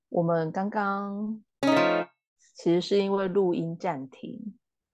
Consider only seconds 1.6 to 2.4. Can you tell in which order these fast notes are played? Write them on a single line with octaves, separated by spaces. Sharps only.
C#4 D#4 A3 F3